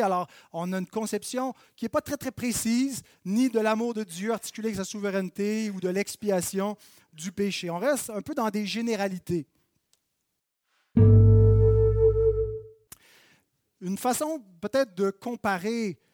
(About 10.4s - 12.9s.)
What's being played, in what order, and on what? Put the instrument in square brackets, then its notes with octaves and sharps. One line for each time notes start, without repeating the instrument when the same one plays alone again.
[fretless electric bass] A1 G#2 A#3 [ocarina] A4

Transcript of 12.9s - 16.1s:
Une façon peut-être de comparer